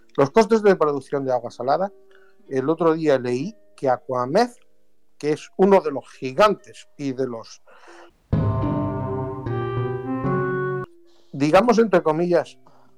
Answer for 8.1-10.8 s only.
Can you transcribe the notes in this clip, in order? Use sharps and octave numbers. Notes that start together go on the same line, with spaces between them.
G#2 C3 D#3 G#3
G1 A2 D4
A#2 G4
B2
C4
C#3 F#3 F#4